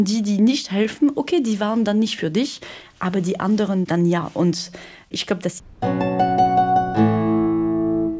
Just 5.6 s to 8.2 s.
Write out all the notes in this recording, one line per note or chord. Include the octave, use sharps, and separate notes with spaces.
B2 F#3 C#4 F#5
A5
F#5
F#5
F#5
F#5
A2 E3 A3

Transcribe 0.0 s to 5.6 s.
die, die nicht helfen, okay, die waren dann nicht für dich, aber die anderen dann ja. Und ich glaube, das